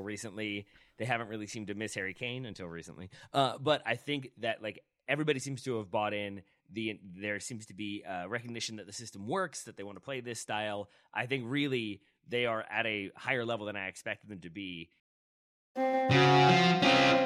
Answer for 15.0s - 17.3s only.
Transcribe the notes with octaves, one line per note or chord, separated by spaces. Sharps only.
C4
C#3 F#4
F3
C4 C#4 F4